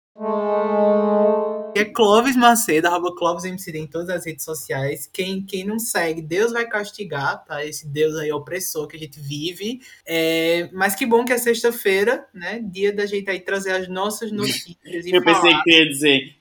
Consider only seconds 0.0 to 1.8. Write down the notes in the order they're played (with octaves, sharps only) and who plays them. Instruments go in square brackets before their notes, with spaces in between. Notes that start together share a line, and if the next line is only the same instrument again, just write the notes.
[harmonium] G#3 A3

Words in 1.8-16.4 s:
é Clóvis Macedo, arroba Clóvis MC em todas as redes sociais. Quem, quem não segue, Deus vai castigar, tá? Esse Deus aí opressor que a gente vive. É, mas que bom que é sexta-feira, né? Dia da gente aí trazer as nossas notícias. Eu pensei que ia dizer